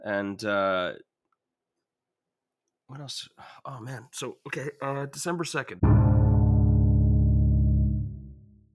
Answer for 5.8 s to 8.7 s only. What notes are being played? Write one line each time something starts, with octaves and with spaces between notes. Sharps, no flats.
C#2 G#2 B2 D4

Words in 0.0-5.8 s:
And, uh, what else? Oh man. So okay, uh December second.